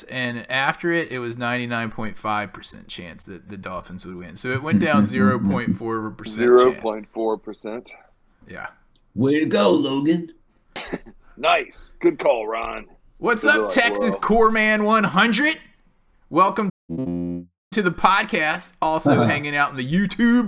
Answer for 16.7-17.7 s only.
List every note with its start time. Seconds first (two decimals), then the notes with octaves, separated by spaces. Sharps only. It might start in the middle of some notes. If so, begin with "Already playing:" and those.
16.89 E2
16.97 C3
17.06 F2